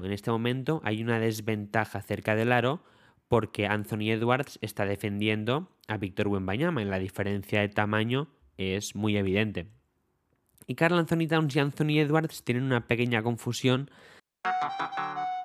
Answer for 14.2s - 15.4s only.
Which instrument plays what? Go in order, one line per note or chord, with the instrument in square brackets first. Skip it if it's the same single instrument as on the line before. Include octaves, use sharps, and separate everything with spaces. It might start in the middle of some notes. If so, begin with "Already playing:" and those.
[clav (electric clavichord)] F#3 A#3 [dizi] F#5
[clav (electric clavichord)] B2 D3
[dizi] G5
[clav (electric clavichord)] C#3 E3
[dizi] G5
[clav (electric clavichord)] D3 F#3
[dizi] F#5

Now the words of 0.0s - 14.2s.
en este momento hay una desventaja cerca del aro porque Anthony Edwards está defendiendo a Víctor Wembanyama y la diferencia de tamaño es muy evidente. Y Carl Anthony Towns y Anthony Edwards tienen una pequeña confusión,